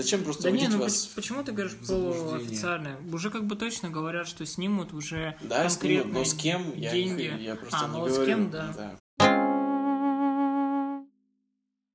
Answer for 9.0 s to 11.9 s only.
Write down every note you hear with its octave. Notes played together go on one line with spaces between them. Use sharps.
G#3 C4 C#4 F4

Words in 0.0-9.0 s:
зачем просто Да не, ну вас поч- почему ты говоришь полуофициально? Уже как бы точно говорят, что снимут уже Да, снимут, но с кем я, деньги. х- я просто а, не ну говорю. с кем, да. Да,